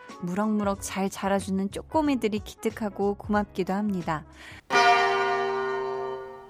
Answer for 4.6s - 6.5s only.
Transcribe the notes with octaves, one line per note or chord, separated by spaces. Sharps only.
C3 A#3 G4